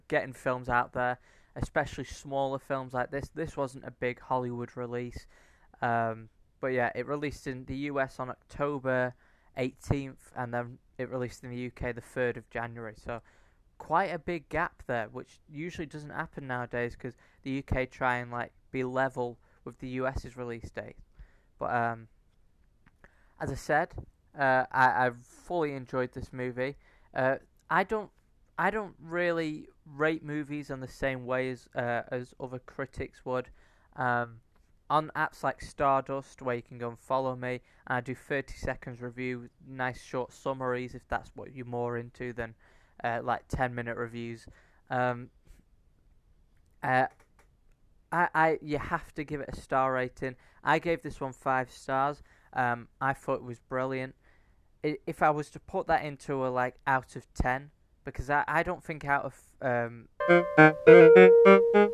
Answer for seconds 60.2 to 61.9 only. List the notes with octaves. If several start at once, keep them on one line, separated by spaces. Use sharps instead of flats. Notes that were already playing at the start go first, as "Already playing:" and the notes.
Already playing: C5 D5
F3
D#3
E3 A#4
F3
E3
F#3
G3
G#3